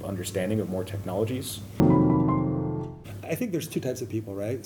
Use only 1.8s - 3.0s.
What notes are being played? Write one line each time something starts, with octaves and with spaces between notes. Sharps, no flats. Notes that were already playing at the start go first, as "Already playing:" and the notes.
Already playing: F2 C3 D#3 F#3 A#3
B5
B5
C6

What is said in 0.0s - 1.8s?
understanding of more technologies.